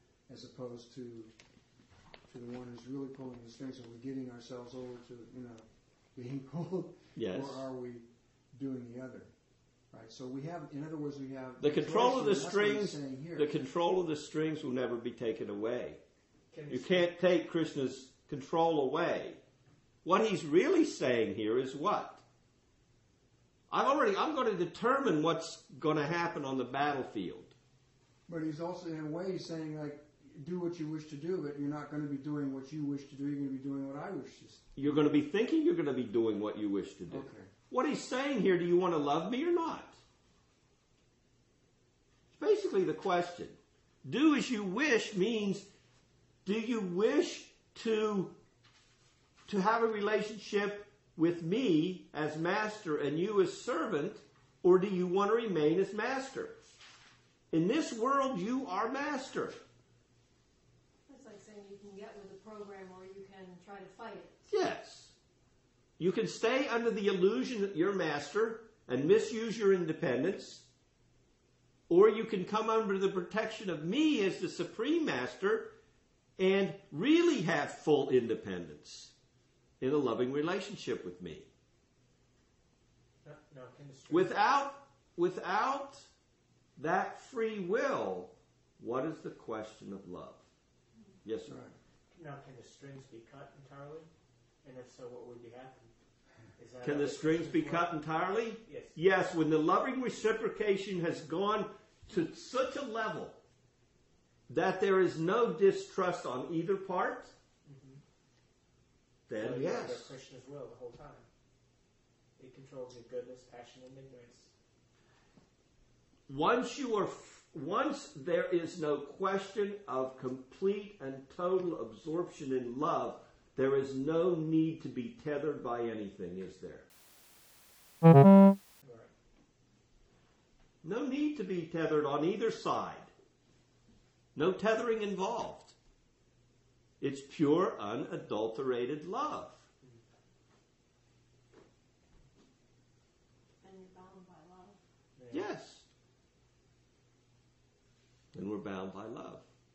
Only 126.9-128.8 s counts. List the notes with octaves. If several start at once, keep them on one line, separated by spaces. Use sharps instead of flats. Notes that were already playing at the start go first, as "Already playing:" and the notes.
E3
C#3
G3